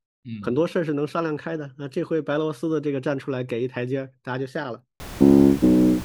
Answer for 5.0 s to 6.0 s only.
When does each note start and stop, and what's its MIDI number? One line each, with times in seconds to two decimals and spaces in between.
5.20 5.52 37
5.62 5.94 35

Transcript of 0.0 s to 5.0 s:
嗯，很多事儿是能商量开的。那这回白罗斯的这个站出来给一台阶，大家就下了。